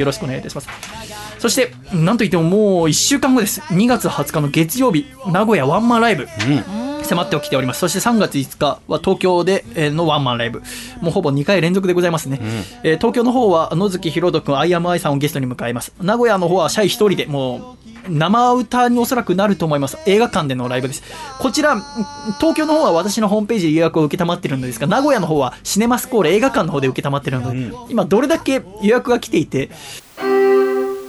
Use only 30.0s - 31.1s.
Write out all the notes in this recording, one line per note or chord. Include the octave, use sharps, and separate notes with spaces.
C4 G4